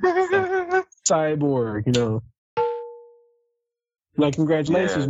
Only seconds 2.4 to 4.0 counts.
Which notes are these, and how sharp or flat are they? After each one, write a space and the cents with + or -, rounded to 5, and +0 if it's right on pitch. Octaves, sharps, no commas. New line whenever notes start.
A#4 +30 A5 +0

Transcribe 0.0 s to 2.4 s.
Cyborg, you know,